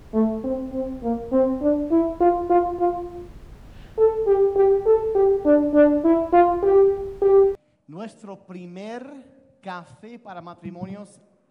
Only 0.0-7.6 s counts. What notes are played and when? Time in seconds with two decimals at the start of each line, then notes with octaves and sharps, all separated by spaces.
0.14 A3
0.44 C4
0.72 C4
1.02 A#3
1.32 C4
1.62 D4
1.91 E4
2.20 F4
2.50 F4
2.79 F4
3.98 A4
4.27 G4
4.56 G4
4.86 A4
5.15 G4
5.45 D4
5.74 D4
6.04 E4
6.33 F4
6.63 G4
7.22 G4